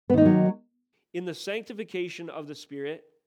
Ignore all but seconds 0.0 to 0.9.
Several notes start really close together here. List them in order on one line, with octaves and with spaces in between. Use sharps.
B3 D#3 D#4 A#3 F#3